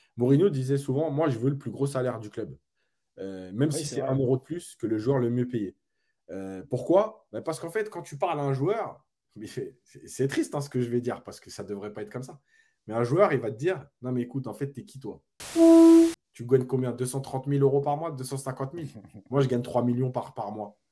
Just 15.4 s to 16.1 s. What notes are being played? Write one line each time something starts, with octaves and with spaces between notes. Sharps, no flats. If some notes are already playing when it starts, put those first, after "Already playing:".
E4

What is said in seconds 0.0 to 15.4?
Mourinho disait souvent, moi je veux le plus gros salaire du club, euh, même si c'est un euro de plus que le joueur le mieux payé. Euh, pourquoi? Ben, Parce qu'en fait, quand tu parles à un joueur, c'est triste hein, ce que je vais dire, parce que ça ne devrait pas être comme ça. Mais un joueur, il va te dire, non mais écoute, en fait, t'es qui toi?